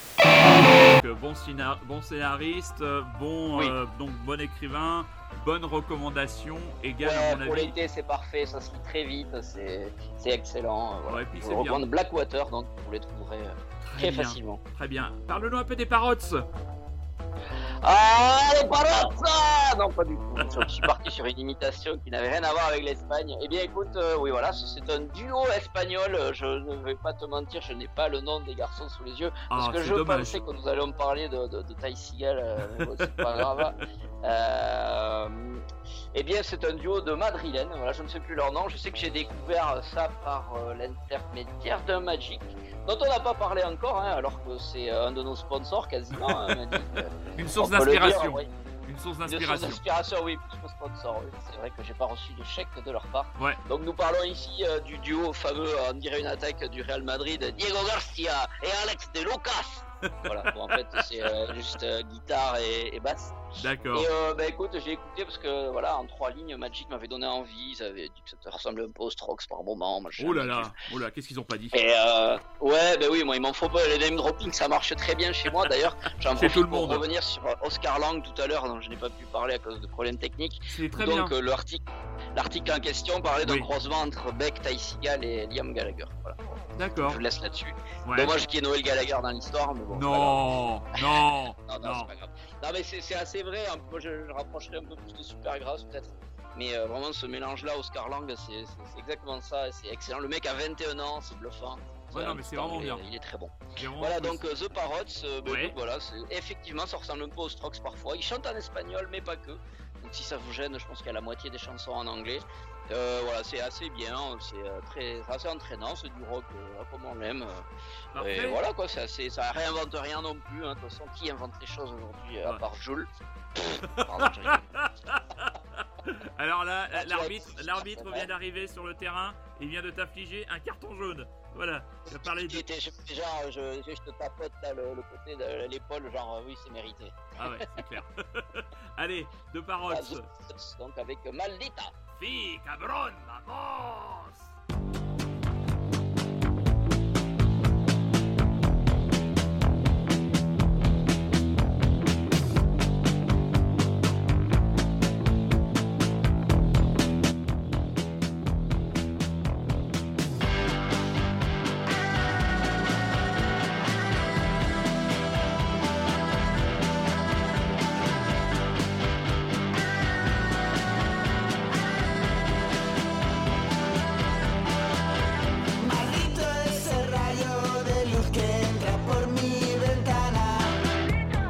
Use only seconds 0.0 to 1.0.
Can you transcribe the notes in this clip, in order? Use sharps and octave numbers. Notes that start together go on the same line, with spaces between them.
D#3 D5 E5
A#2 E3 F#3 C#4 F4 F#5
C#3 C4 F4 A4 C5 A5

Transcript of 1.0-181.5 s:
bon, bon scénariste, bon donc bon écrivain, bonne recommandation égale ouais, à mon pour l'été c'est parfait, ça se lit très vite, c'est excellent. Voilà. Ouais, puis bien. Blackwater donc vous les trouverez euh, très, facilement. Très bien. Parle-nous un peu des parottes. Ah, les Non, pas du tout. Je suis parti sur une imitation qui n'avait rien à voir avec l'Espagne. Eh bien, écoute, euh, oui, voilà, c'est un duo espagnol. Je ne vais pas te mentir, je n'ai pas le nom des garçons sous les yeux. Parce ah, que je pensais que nous allions parler de, de, de Ty Seagal. Euh, c'est pas grave. Euh, eh bien, c'est un duo de madrilènes. Voilà, je ne sais plus leur nom. Je sais que j'ai découvert ça par euh, l'intermédiaire d'un Magic, dont on n'a pas parlé encore, hein, alors que c'est un de nos sponsors quasiment. Hein, Une source d'inspiration. Une source d'inspiration. oui, plus que sponsor. C'est vrai que j'ai pas reçu de chèque de leur part. Ouais. Donc nous parlons ici euh, du duo fameux, on dirait une attaque du Real Madrid, Diego Garcia et Alex de Lucas voilà, bon, en fait, c'est euh, juste euh, guitare et, et basse. D'accord. Et euh, bah écoute, j'ai écouté parce que voilà, en trois lignes, Magic m'avait donné envie. Ils avaient dit que ça ressemblait un peu aux Strokes par moment. oh là là, oh là, qu'est-ce qu'ils ont pas dit Et euh, ouais, bah oui, moi, il m'en faut pas. Les name dropping, ça marche très bien chez moi. D'ailleurs, j'en profite pour revenir sur Oscar Lang tout à l'heure, dont je n'ai pas pu parler à cause de problèmes techniques. C'est très Donc, bien. l'article, l'article en question parlait d'un croisement entre Beck, Ty Seagal et Liam Gallagher. Voilà. D'accord. Je laisse là-dessus. Ouais. Dommage qu'il y ait Noël Gallagher dans l'histoire, mais bon. Non, non, Non, non, non. c'est pas grave. Non, mais c'est assez vrai. hein. Moi, je, je rapprocherais un peu plus de Supergrass, peut-être. Mais euh, vraiment, ce mélange-là, Oscar Lang, c'est exactement ça. C'est excellent. Le mec a 21 ans, c'est bluffant. Ouais, non, mais c'est vraiment bien. Il est très bon. Voilà, donc euh, The Parrots, euh, ben, Ouais. voilà, effectivement, ça ressemble un peu aux Strokes parfois. Ils chantent en espagnol, mais pas que. Donc si ça vous gêne, je pense qu'il y a la moitié des chansons en anglais. Euh, voilà, c'est assez bien, c'est euh, très, assez entraînant, c'est du rock euh, comme on l'aime. et voilà quoi, c'est assez- ça réinvente rien non plus. hein. De toute façon, qui invente les choses aujourd'hui à Ouais. part Jules Pardon. Alors là, Ah, tu l'arbitre, l'arbitre vient d'arriver sur le terrain. Il vient de t'affliger un carton jaune. Voilà. Il a parlé de. Genre, je, je, te tapote là, le, le côté de l'épaule, genre oui, c'est mérité. Ah ouais, c'est clair. Allez, de paroles. Donc avec Maldita. Sí, cabrón, vamos.